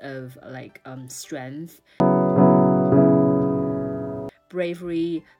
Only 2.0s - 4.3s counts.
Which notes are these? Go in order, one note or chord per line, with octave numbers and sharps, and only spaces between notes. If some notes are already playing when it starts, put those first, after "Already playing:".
Already playing: C#3 F#3 B3 E4
C#3 F#3 B3 E4
C#3 F#3 B3 E4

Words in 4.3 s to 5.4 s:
bravery